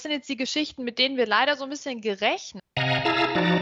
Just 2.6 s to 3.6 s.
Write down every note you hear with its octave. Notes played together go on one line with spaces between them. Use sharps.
C3 D#5 F5 F#5 G#5 A#5
E4 G#4 F5 A5 A#5 E6
F3 D#4 F#4 D5 A5 A#5